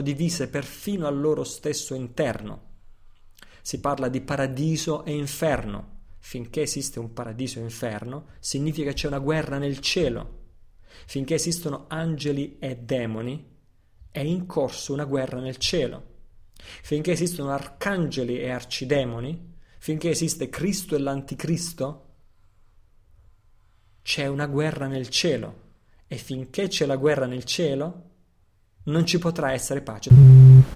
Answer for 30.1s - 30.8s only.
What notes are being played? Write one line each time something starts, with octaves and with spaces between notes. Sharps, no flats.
B2
C#3
C3